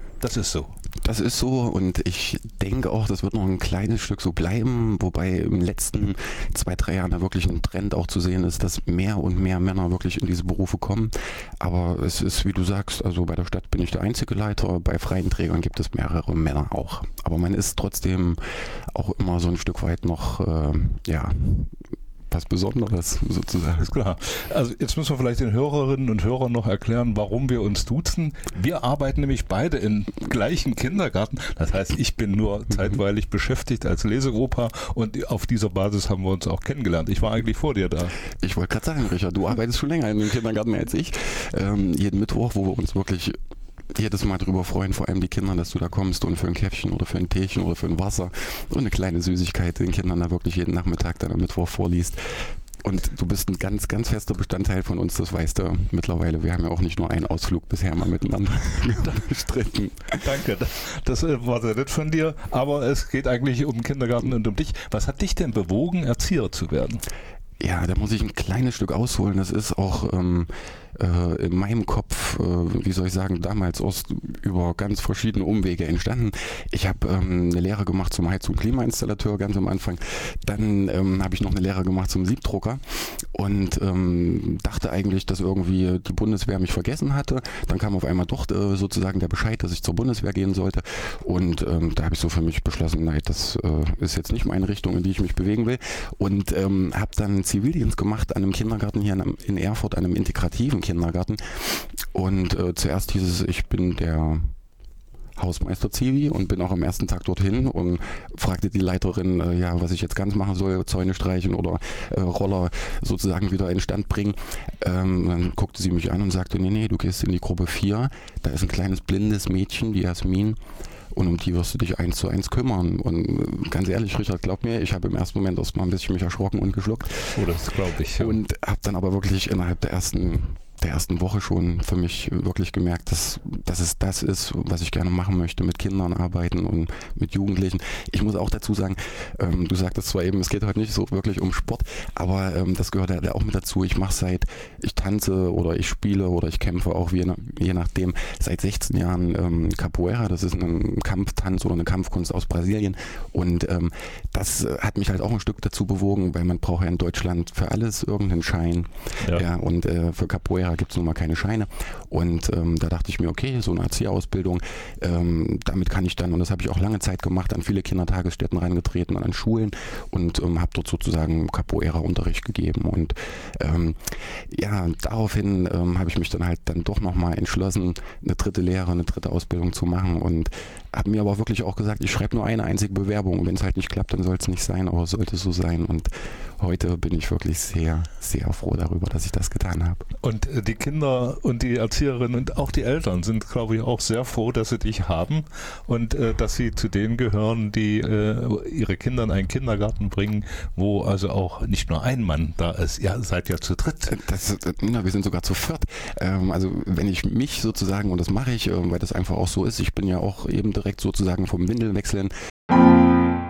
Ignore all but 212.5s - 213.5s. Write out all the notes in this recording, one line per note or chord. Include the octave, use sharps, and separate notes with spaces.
F2 A#2 F3 G5 B5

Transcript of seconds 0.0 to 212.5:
Das ist so. Das ist so und ich denke auch, das wird noch ein kleines Stück so bleiben, wobei im letzten zwei, drei Jahren da wirklich ein Trend auch zu sehen ist, dass mehr und mehr Männer wirklich in diese Berufe kommen. Aber es ist, wie du sagst, also bei der Stadt bin ich der einzige Leiter, bei freien Trägern gibt es mehrere Männer auch. Aber man ist trotzdem auch immer so ein Stück weit noch, äh, ja, was Besonderes sozusagen. Ist klar. Also jetzt müssen wir vielleicht den Hörerinnen und Hörern noch erklären, warum wir uns duzen. Wir arbeiten nämlich beide im gleichen Kindergarten. Das heißt, ich bin nur mhm. zeitweilig beschäftigt als Leseoper und auf dieser Basis haben wir uns auch kennengelernt. Ich war eigentlich vor dir da. Ich wollte gerade sagen, Richard, du arbeitest schon länger in dem Kindergarten als ich. Ähm, jeden Mittwoch, wo wir uns wirklich jedes Mal drüber freuen, vor allem die Kinder, dass du da kommst und für ein Käffchen oder für ein Teechen oder für ein Wasser und eine kleine Süßigkeit den Kindern da wirklich jeden Nachmittag dann am Mittwoch vorliest. Und du bist ein ganz, ganz fester Bestandteil von uns, das weißt du mittlerweile. Wir haben ja auch nicht nur einen Ausflug bisher mal miteinander bestritten. Danke, das äh, war sehr nett von dir. Aber es geht eigentlich um Kindergarten und um dich. Was hat dich denn bewogen, Erzieher zu werden? Ja, da muss ich ein kleines Stück ausholen. Das ist auch ähm, äh, in meinem Kopf, äh, wie soll ich sagen, damals aus über ganz verschiedene Umwege entstanden. Ich habe ähm, eine Lehre gemacht zum Heiz- und Klimainstallateur ganz am Anfang. Dann ähm, habe ich noch eine Lehre gemacht zum Siebdrucker und ähm, dachte eigentlich, dass irgendwie die Bundeswehr mich vergessen hatte. Dann kam auf einmal doch äh, sozusagen der Bescheid, dass ich zur Bundeswehr gehen sollte. Und ähm, da habe ich so für mich beschlossen, nein, das äh, ist jetzt nicht meine Richtung, in die ich mich bewegen will. Und ähm, habe dann Zivildienst gemacht an einem Kindergarten hier in Erfurt, an einem integrativen Kindergarten. Und äh, zuerst hieß es, ich bin der Hausmeister Zivi und bin auch am ersten Tag dorthin und fragte die Leiterin, äh, ja, was ich jetzt ganz machen soll, Zäune streichen oder äh, Roller sozusagen wieder in Stand bringen. Ähm, dann guckte sie mich an und sagte, nee, nee, du gehst in die Gruppe 4, da ist ein kleines blindes Mädchen, die Jasmin, und um die wirst du dich eins zu eins kümmern. Und äh, ganz ehrlich, Richard, glaub mir, ich habe im ersten Moment erstmal ein bisschen mich erschrocken und geschluckt. Oh, das glaube ich. Ja. Und habe dann aber wirklich innerhalb der ersten der ersten Woche schon für mich wirklich gemerkt, dass, dass es das ist, was ich gerne machen möchte, mit Kindern arbeiten und mit Jugendlichen. Ich muss auch dazu sagen, ähm, du sagtest zwar eben, es geht heute nicht so wirklich um Sport, aber ähm, das gehört ja auch mit dazu. Ich mache seit, ich tanze oder ich spiele oder ich kämpfe auch je, je nachdem seit 16 Jahren ähm, Capoeira, das ist ein Kampftanz oder eine Kampfkunst aus Brasilien und ähm, das hat mich halt auch ein Stück dazu bewogen, weil man braucht ja in Deutschland für alles irgendeinen Schein ja. ja und äh, für Capoeira gibt es nun mal keine Scheine. Und ähm, da dachte ich mir, okay, so eine Erzieherausbildung, ähm, damit kann ich dann, und das habe ich auch lange Zeit gemacht, an viele Kindertagesstätten reingetreten, an Schulen und ähm, habe dort sozusagen Capoeira-Unterricht gegeben. Und ähm, ja, daraufhin ähm, habe ich mich dann halt dann doch nochmal entschlossen, eine dritte Lehre, eine dritte Ausbildung zu machen und habe mir aber wirklich auch gesagt, ich schreibe nur eine einzige Bewerbung. Wenn es halt nicht klappt, dann soll es nicht sein, aber sollte so sein. Und heute bin ich wirklich sehr, sehr froh darüber, dass ich das getan habe. Und äh, die Kinder und die Erzieherinnen und auch die Eltern sind, glaube ich, auch sehr froh, dass sie dich haben und äh, dass sie zu denen gehören, die äh, ihre Kinder in einen Kindergarten bringen, wo also auch nicht nur ein Mann da ist. Ihr seid ja zu dritt. Äh, das, na, wir sind sogar zu viert. Ähm, also wenn ich mich sozusagen, und das mache ich, äh, weil das einfach auch so ist, ich bin ja auch eben direkt sozusagen vom Windelwechseln